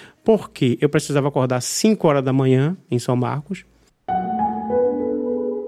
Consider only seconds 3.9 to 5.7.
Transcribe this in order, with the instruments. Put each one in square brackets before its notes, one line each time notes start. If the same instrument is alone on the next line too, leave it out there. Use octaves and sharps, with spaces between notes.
[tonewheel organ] F#3 [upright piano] F#5
[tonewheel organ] A3
[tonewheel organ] A3 [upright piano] G#5
[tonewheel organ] A3
[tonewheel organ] B3 [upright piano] B4
[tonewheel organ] D4
[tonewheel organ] B3 [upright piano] A4
[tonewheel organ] B4
G#4
G#4